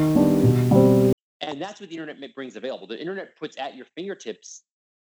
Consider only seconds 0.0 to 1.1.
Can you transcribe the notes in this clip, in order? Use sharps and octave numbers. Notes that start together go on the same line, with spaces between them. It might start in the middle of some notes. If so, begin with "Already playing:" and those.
Already playing: D#3
G3 B3 D4 G4
B2
G3 C4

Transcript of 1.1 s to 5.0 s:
And that's what the internet brings available. The internet puts at your fingertips